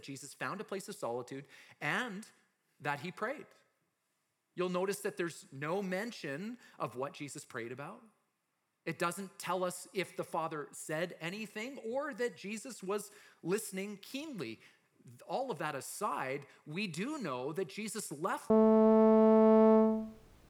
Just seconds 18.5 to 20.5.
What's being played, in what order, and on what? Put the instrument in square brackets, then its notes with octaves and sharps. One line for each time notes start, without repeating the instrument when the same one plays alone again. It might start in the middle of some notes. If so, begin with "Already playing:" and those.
Already playing: [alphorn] A3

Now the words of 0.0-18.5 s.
Jesus found a place of solitude and that he prayed. You'll notice that there's no mention of what Jesus prayed about. It doesn't tell us if the Father said anything or that Jesus was listening keenly. All of that aside, we do know that Jesus left